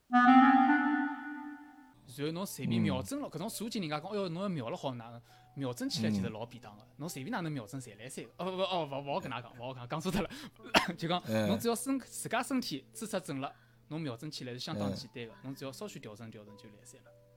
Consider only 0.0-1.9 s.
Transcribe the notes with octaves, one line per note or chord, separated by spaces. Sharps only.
B3
C4
C#4
D4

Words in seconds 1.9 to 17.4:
然后侬随便瞄准了，搿种射箭人家讲，哦哟，侬要瞄了好，哪能瞄准起来其实老便当个。侬随便哪能瞄准，侪来三个。哦不不哦，勿勿好跟㑚讲，勿好讲，讲错脱了。就讲侬只要身自家身体姿势正了，侬瞄准起来是相当简单个。侬只要稍许调整调整就来三了。